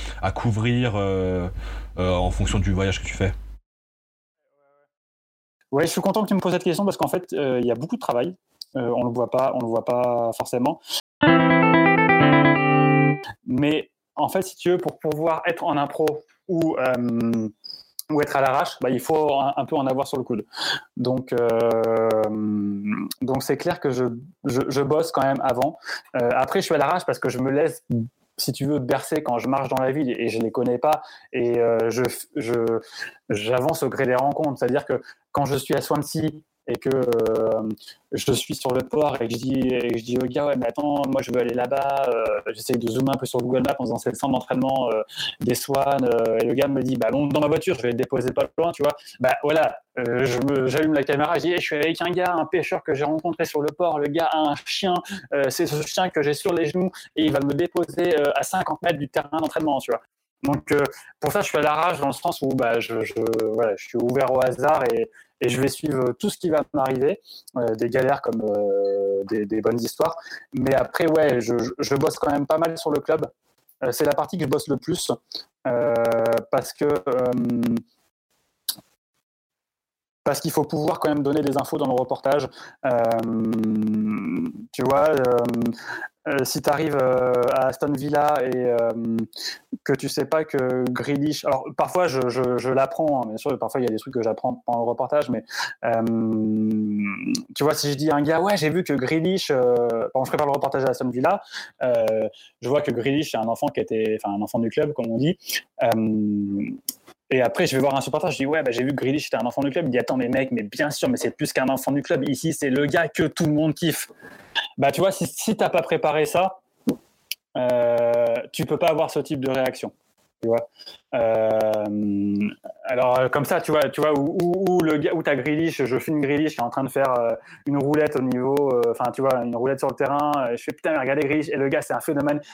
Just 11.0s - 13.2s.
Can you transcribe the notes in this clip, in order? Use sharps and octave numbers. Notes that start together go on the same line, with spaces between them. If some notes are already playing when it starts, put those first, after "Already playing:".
D4
E3 C4 E4
E4
E4
A4
E4
G4
A4
G4
D3 C4 E4
E4
E4
G4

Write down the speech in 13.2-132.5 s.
Mais en fait, si tu veux, pour pouvoir être en impro ou ou être à l'arrache, bah, il faut un, peu en avoir sur le coude. Donc, euh, donc c'est clair que je, je, bosse quand même avant. Euh, après, je suis à l'arrache parce que je me laisse, si tu veux, bercer quand je marche dans la ville et je les connais pas et euh, je, je, j'avance au gré des rencontres. C'est-à-dire que quand je suis à Swansea et que euh, je suis sur le port et que je dis, je dis au gars, ouais, mais attends, moi je veux aller là-bas, euh, j'essaye de zoomer un peu sur Google Maps en faisant c'est le centre d'entraînement euh, des Swans, et le gars me dit, bah bon, dans ma voiture, je vais le déposer pas loin, tu vois. Bah voilà, j'allume la caméra, je dis, je suis avec un gars, un pêcheur que j'ai rencontré sur le port, le gars a un chien, c'est ce chien que j'ai sur les genoux, et il va me déposer à 50 mètres du terrain d'entraînement, tu vois. Donc pour ça, je suis à la rage dans le sens où bah, je, je, voilà, je suis ouvert au hasard et, et je vais suivre tout ce qui va m'arriver, euh, des galères comme euh, des, bonnes histoires. Mais après, ouais, je, bosse quand même pas mal sur le club. Euh, c'est la partie que je bosse le plus parce que parce qu'il faut pouvoir quand même donner des infos dans le reportage. tu vois, euh, si tu arrives euh, à Aston Villa et euh, que tu sais pas que Grealish, alors parfois je, je, l'apprends, hein, bien sûr, parfois il y a des trucs que j'apprends pendant le reportage, mais tu vois, si je dis à un gars, ouais, j'ai vu que Grealish, quand je prépare le reportage à Aston Villa, je vois que Grealish est un enfant qui était, enfin un enfant du club, comme on dit. Et après, je vais voir un supporter, je dis ouais, bah, j'ai vu que Grealish était un enfant du club. Il dit attends, mais mec, mais bien sûr, mais c'est plus qu'un enfant du club. Ici, c'est le gars que tout le monde kiffe. Bah, tu vois, si, si t'as pas préparé ça, euh, tu peux pas avoir ce type de réaction. Euh, alors euh, comme ça, tu vois, tu vois où, où, le gars, où t'as Grealish, je filme Grealish qui est en train de faire euh, une roulette au niveau, enfin tu vois, une roulette sur le terrain. je fais putain, regardez Grealish et le gars c'est un phénomène.